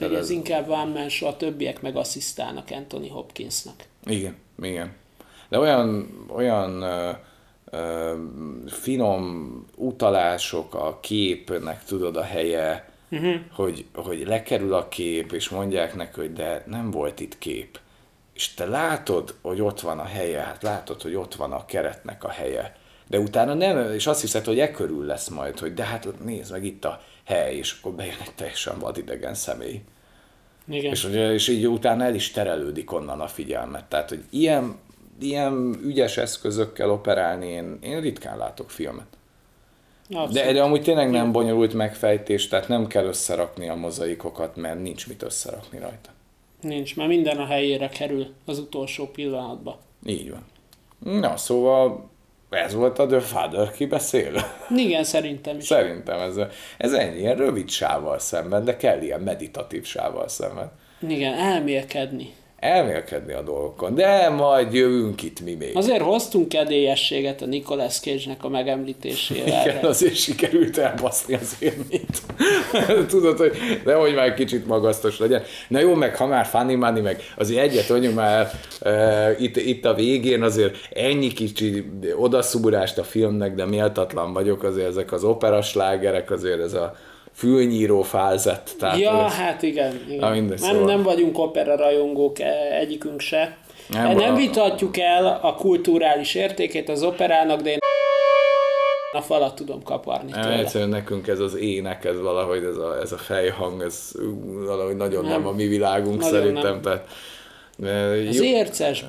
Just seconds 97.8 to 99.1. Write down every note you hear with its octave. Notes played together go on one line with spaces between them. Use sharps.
C#5 D5 C#6 D6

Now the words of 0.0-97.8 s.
tehát ez, ez inkább one man show, a többiek meg asszisztálnak Anthony Hopkinsnak. Igen, igen. De olyan, olyan uh, finom utalások a képnek, tudod, a helye, uh-huh. hogy, hogy lekerül a kép, és mondják neki, hogy de nem volt itt kép. És te látod, hogy ott van a helye, hát látod, hogy ott van a keretnek a helye. De utána nem, és azt hiszed, hogy e körül lesz majd, hogy de hát nézd meg itt a hely, és akkor bejön egy teljesen vadidegen személy. Igen. És, és így utána el is terelődik onnan a figyelmet. Tehát, hogy ilyen ilyen ügyes eszközökkel operálni én, én ritkán látok filmet. Abszolút. De, de amúgy tényleg nem bonyolult megfejtés, tehát nem kell összerakni a mozaikokat, mert nincs mit összerakni rajta. Nincs, mert minden a helyére kerül az utolsó pillanatban. Így van. Na, szóval Ez volt a The Father, ki beszél? Igen, szerintem is. Szerintem ez, ez ennyi, ilyen rövid sávval szemben, de kell ilyen meditatív sávval szemben. Igen, elmélkedni elmélkedni a dolgokon, de majd jövünk itt mi még. Azért hoztunk kedélyességet a Nicolas Cage-nek a megemlítésével. Igen, azért sikerült elbaszni az élményt. Tudod, hogy nehogy már kicsit magasztos legyen. Na jó, meg ha már funny money, meg azért egyet mondjuk már e, itt, itt a végén azért ennyi kicsi odaszúrást a filmnek, de méltatlan vagyok, azért ezek az operaslágerek, azért ez a fülnyíró fázett. Tehát ja, ez, hát igen. igen. Na, nem, szóval. nem vagyunk opera rajongók e, egyikünk se. Nem, nem vitatjuk el a kulturális értékét az operának, de én